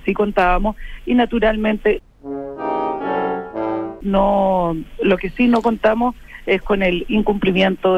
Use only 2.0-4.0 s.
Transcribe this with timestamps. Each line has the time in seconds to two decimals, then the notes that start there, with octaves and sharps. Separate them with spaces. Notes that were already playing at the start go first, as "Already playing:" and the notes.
2.23 C#3
2.56 A#1 C#3 E3 D#4 G4
2.99 C2 F#3 G3 C#4 A4
3.52 A2 G3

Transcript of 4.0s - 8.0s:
no lo que sí no contamos es con el incumplimiento